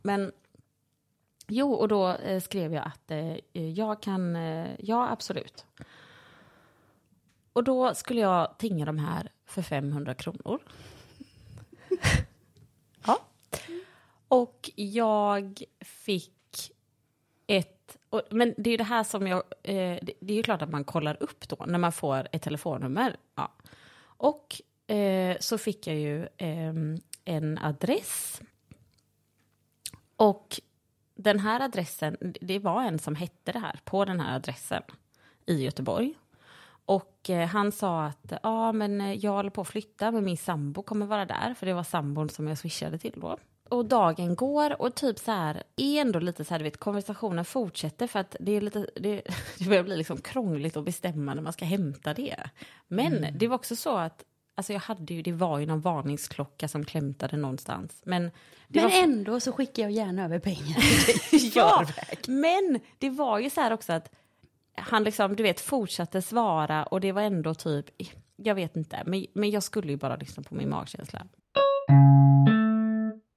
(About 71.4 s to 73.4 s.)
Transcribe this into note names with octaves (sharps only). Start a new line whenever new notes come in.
C#5
C#3
A3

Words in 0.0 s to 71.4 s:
Men jo, och då eh, skrev jag att eh, jag kan, eh, ja absolut. Och då skulle jag tinga de här för 500 kronor. ja. Och jag fick ett... Och, men det är ju det här som jag... Eh, det, det är ju klart att man kollar upp då när man får ett telefonnummer. Ja. Och eh, så fick jag ju ehm, en adress. Och den här adressen, det var en som hette det här på den här adressen i Göteborg. Och eh, han sa att ja, men eh, jag håller på att flytta, men min sambo kommer vara där, för det var sambon som jag swishade till då. Och dagen går och typ så här, är ändå lite så här, du vet, konversationen fortsätter för att det är lite, det, det börjar bli liksom krångligt att bestämma när man ska hämta det. Men det var också så att, alltså jag hade ju, det var ju någon varningsklocka som klämtade någonstans. Men, det Men var, ändå så skickar jag gärna över pengar. Ja, men det var ju så här också att han liksom, du vet, fortsatte svara och det var ändå typ, jag vet inte, men, men jag skulle ju bara lyssna på min magkänsla.